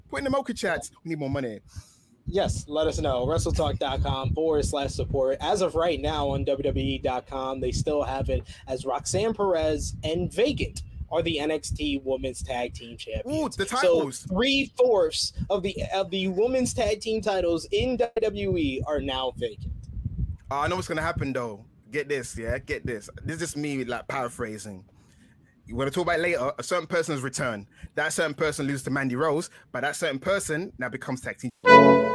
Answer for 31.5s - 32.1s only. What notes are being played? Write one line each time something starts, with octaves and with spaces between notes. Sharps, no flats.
F#2 C#3 A3 B4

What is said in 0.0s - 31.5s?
Put in the Mocha chats. We need more money. Yes, let us know. WrestleTalk.com forward slash support. As of right now on WWE.com, they still have it as Roxanne Perez and Vacant are the NXT Women's Tag Team Champions. Ooh, the titles. So three fourths of the of the Women's Tag Team titles in WWE are now vacant. Uh, I know what's gonna happen though. Get this, yeah, get this. This is just me like paraphrasing. We're gonna talk about later. A certain person's return. That certain person loses to Mandy Rose, but that certain person now becomes tag team